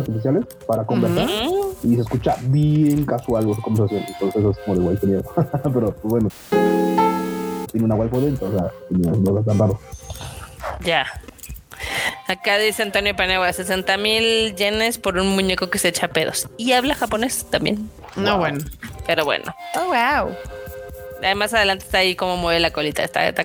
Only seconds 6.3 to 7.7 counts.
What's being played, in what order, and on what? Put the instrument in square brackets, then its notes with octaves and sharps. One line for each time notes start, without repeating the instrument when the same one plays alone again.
[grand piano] F#3 A3 C4 E4 [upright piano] G#4
[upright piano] A4